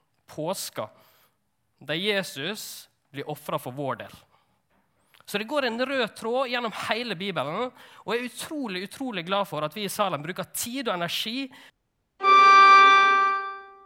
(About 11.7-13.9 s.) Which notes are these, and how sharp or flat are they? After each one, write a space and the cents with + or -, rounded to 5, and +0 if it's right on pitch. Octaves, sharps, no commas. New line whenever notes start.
G4 +0 D6 +0